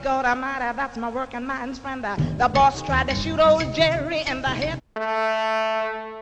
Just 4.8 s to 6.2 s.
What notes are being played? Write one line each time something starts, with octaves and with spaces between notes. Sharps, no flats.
A3